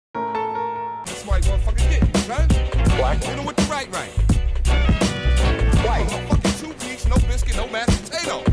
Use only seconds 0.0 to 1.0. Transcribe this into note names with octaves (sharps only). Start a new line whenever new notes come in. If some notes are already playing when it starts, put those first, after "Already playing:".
A2 A3 C#4 A#4
A4 A5
A#4
A#4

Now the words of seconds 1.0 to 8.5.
This white motherfucker get you, son. Black. Hit him with the right, right. White. Fucking two piece, no biscuit, no mashed potato.